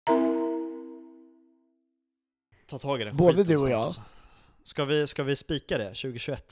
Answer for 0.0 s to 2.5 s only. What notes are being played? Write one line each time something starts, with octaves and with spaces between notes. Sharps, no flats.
C4 E4 A#4 E5 A#5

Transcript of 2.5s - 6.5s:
ta tag i den både du och jag. Alltså. Ska, vi, ska vi spika det 2021?